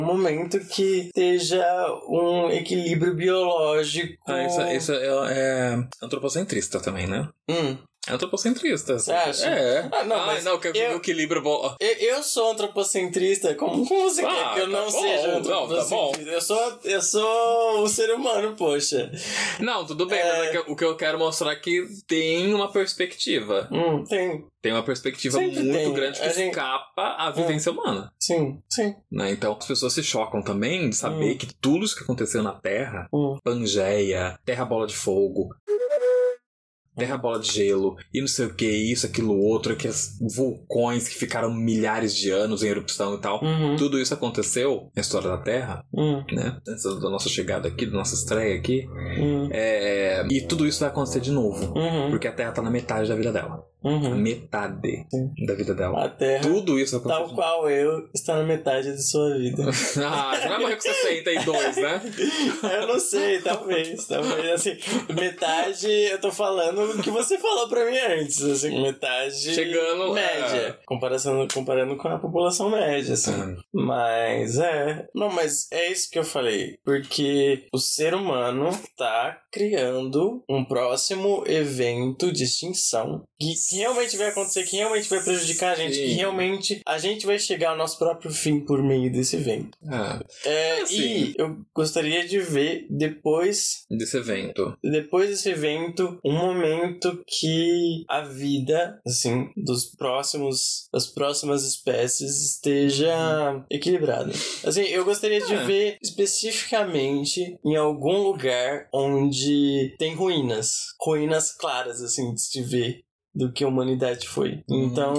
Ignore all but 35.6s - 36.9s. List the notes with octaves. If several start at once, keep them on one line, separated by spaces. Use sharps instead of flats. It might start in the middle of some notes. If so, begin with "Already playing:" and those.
G#4
B4
D5
B4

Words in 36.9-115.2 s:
Terra Bola de Gelo, e não sei o que, isso, aquilo, outro, que as vulcões que ficaram milhares de anos em erupção e tal. Uhum. Tudo isso aconteceu na história da Terra, Hum, né? Antes da nossa chegada aqui, da nossa estreia aqui. hum, É, E tudo isso vai acontecer de novo. uhum, Porque a Terra tá na metade da vida dela. Uhum. Metade da vida dela. A Terra, Tudo isso tal qual eu, está na metade de sua vida. ah, você vai morrer com 62, né? eu não sei, talvez. Talvez, assim, metade eu tô falando o que você falou pra mim antes, assim, metade Chegando, média. Comparação, comparando com a população média, assim. Ah, Mas é. Não, mas é isso que eu falei. Porque o ser humano tá criando um próximo evento de extinção que, que realmente vai acontecer, que realmente vai prejudicar a gente, Sim. que realmente a gente vai chegar ao nosso próprio fim por meio desse evento. ah, É, Assim. E eu gostaria de ver depois desse evento. depois desse evento, um momento que a vida, assim, dos próximos, das próximas espécies esteja equilibrada. Assim, eu gostaria de É. ver especificamente em algum lugar onde tem ruínas, ruínas claras, assim, de se ver do que a humanidade foi. Então,